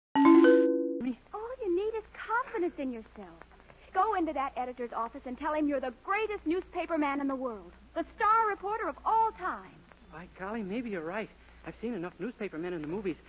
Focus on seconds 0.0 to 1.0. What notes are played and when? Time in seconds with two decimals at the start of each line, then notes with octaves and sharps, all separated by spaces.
0.16 C#4
0.25 E4
0.35 F4
0.44 B4